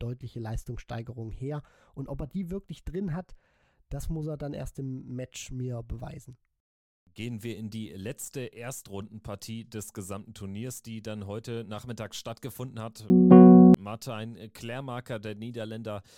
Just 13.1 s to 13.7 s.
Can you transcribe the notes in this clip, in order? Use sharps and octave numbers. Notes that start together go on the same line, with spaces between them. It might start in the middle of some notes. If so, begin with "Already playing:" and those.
Already playing: F#3 B3 F#4
F#3 B3 F#4